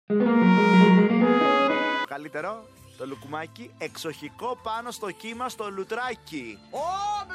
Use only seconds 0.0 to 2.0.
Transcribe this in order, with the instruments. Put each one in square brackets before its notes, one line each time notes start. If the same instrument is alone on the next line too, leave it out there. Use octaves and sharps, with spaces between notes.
[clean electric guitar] G#3
B3
[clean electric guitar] A#3 [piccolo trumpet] A#4
[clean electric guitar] F#3
G#3
F#3
G#3
F#3
G#3
A#3
[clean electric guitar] B3 [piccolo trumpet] G#4
[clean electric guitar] D#4
C#4
[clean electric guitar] D#4 [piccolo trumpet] B4